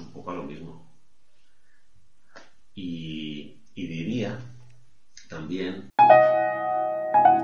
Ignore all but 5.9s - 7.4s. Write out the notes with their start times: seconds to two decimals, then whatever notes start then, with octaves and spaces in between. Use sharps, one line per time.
5.99 G#5
6.09 D#5 F#5
7.14 G#5
7.25 F#5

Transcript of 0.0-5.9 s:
un poco a lo mismo. Y, diría también